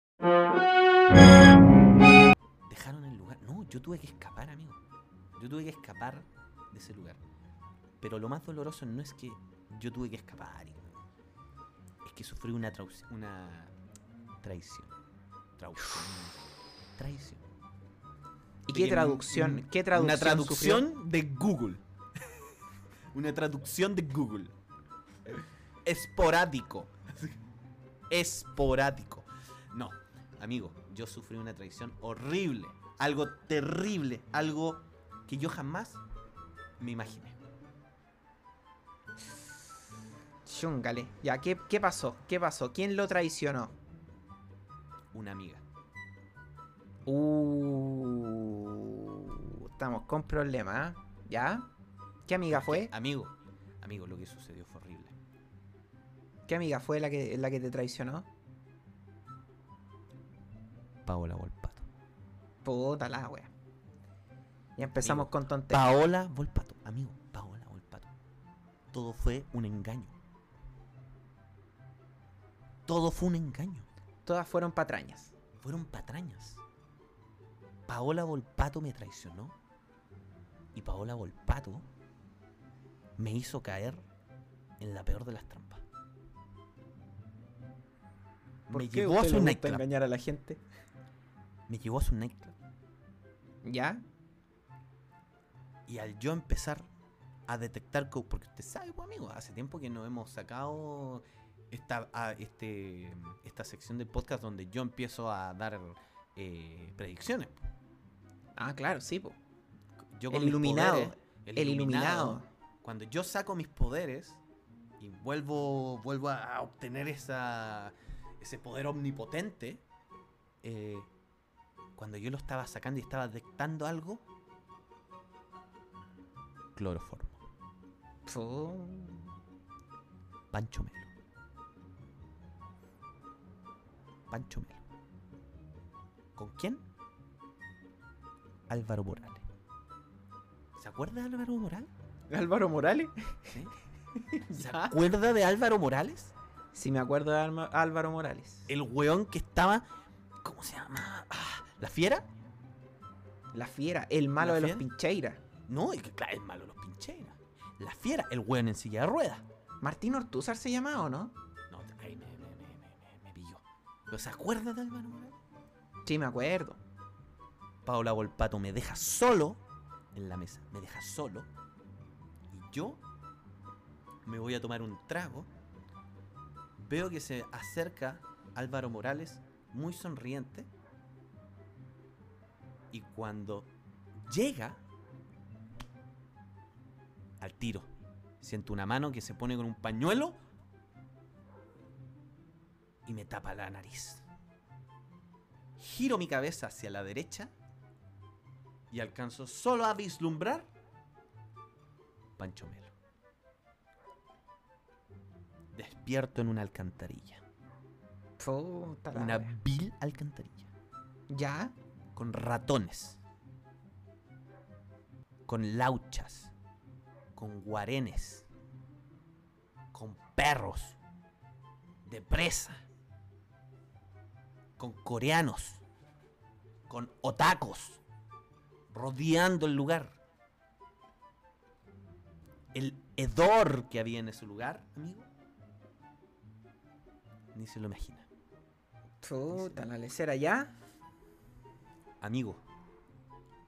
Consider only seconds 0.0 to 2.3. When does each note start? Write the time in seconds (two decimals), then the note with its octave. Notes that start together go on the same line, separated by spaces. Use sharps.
0.24 F3
0.55 F#4
1.12 A1 F#2 E3 C#4 G#6
1.59 C2 G#2
2.00 C#3 G#4 F#5 D#6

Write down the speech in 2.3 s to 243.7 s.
Dejaron el lugar. No, yo tuve que escapar, amigo. Yo tuve que escapar de ese lugar. Pero lo más doloroso no es que yo tuve que escapar. Es que sufrí una, una traición. Traición. Traición. ¿Y qué traducción? ¿Qué traducción? Una sufrió? traducción de Google. Una traducción de Google. Esporádico. Esporádico. No, amigo, yo sufrí una traición horrible. Algo terrible. Algo que yo jamás me imaginé. Chúngale. Ya, ¿qué, ¿qué pasó? ¿Qué pasó? ¿Quién lo traicionó? Una amiga. Uh, estamos con problemas, ¿ah? ¿Ya? ¿Qué amiga fue? Amigo, amigo, lo que sucedió fue horrible. ¿Qué amiga fue la que, la que te traicionó? Paola Volpato. Puta la wea. Ya empezamos Amigo, con tonterías. Paola Volpato, amigo, Paola Volpato. Todo fue un engaño. Todo fue un engaño. Todas fueron patrañas. Fueron patrañas. Paola Volpato me traicionó. Y Paola Volpato me hizo caer en la peor de las trampas. ¿Por Me qué llevó a su nightclub. engañar a la gente? Me llevó a su nightclub. ¿Ya? Y al yo empezar a detectar, porque usted sabe, pues amigo, hace tiempo que no hemos sacado esta, a- este, esta sección del podcast donde yo empiezo a dar eh, predicciones. Ah, claro, sí, po. Yo El iluminado, poderes- el iluminado. Cuando yo saco mis poderes y vuelvo, vuelvo a obtener esa, ese poder omnipotente, eh, cuando yo lo estaba sacando y estaba detectando algo, cloroformo. Pancho Melo. Pancho Melo. ¿Con quién? Álvaro Morales. ¿Se acuerda de Álvaro Morales? ¿Álvaro Morales? ¿Sí? ¿Se acuerda de Álvaro Morales? Sí, me acuerdo de Alma- Álvaro Morales. El weón que estaba. ¿Cómo se llama? Ah, ¿La fiera? La fiera, el malo ¿La de los? Pincheiras. No, el que claro, es malo de los pincheras. La fiera, el weón en silla de ruedas. Martín Ortúzar se llamaba, ¿o no? No, ahí me, me, me- me pilló. ¿Pero se acuerda de Álvaro Morales? Sí, me acuerdo. Paola Volpato me deja solo en la mesa, me deja solo. Yo me voy a tomar un trago. Veo que se acerca Álvaro Morales, muy sonriente. Y cuando llega al tiro, siento una mano que se pone con un pañuelo y me tapa la nariz. Giro mi cabeza hacia la derecha y alcanzo solo a vislumbrar Pancho Melo. Despierto en una alcantarilla. Puta Una vil alcantarilla. ¿Ya? Con ratones. Con lauchas. Con guarenes. Con perros. De presa. Con coreanos. Con otacos. Rodeando el lugar. El hedor que había en ese lugar, amigo. Ni se lo imagina. Puta la lecera, ¿ya? Amigo,